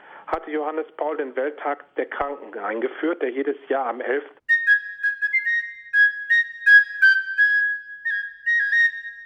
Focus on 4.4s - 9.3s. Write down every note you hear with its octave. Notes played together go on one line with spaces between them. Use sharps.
A#6
G#6
G#6
G#6
C7
A#6
G#6
A#6
G#6
G6
G#6
A#6
G#6
A#6
G#6
A#6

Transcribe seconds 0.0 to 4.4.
hatte Johannes Paul den Welttag der Kranken eingeführt, der jedes Jahr am 11.